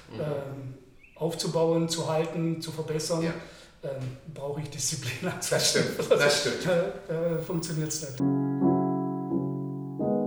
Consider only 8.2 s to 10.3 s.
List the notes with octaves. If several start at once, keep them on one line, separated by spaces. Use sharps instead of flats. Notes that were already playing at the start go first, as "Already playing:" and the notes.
Already playing: C#3 F#3 C#4 E4
C#3 F#3 C#4 E4
C#3 F#3 C#4 E4
D#3 G#3 B3 D#4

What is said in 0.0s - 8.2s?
mhm. ähm, aufzubauen, zu halten, zu verbessern. Ja. Ähm, brauche ich Disziplin. Das stimmt, das stimmt. Äh, äh, Funktioniert es nicht.